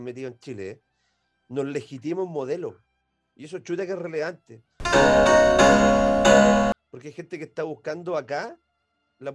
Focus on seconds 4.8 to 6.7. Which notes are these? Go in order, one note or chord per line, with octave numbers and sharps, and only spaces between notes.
F4
C#2 C#3 G#3 B3 D#4
D#4 F#4
C#2 C#3 G#3 B3 F4 G#4
C#2 C#3 G#3 B3 G#4 B4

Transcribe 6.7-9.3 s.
porque hay gente que está buscando acá la